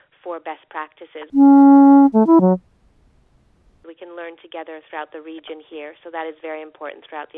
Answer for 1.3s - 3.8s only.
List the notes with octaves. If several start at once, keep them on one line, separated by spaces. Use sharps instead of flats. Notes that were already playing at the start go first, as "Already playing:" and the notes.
C#4
A3
E4
F#3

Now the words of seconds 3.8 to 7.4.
We can learn together throughout the region here, so that is very important throughout the